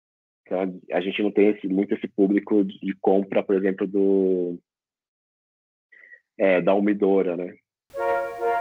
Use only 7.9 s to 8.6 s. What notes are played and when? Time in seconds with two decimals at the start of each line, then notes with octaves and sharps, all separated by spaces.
7.95 F4 A#4 C#5
8.38 F4 A#4 C#5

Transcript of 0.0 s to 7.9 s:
Então a gente não tem esse, muito esse público de compra, por exemplo, do é, da umidora, né?